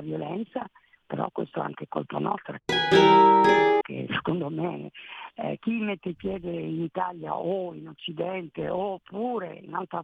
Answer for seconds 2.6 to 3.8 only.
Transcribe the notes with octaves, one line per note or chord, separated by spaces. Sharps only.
B4 G#5
G3 E4 A#4
G#4 D5